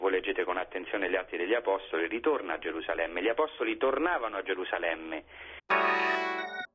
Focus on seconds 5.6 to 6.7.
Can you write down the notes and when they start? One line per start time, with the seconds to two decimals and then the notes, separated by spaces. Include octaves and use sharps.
5.70 G3 A3 E4 F#4 C#5 A5 A#5 D#6
6.38 F#5 A#6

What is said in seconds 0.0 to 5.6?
voi leggete con attenzione gli atti degli apostoli, ritorna a Gerusalemme, gli apostoli tornavano a Gerusalemme,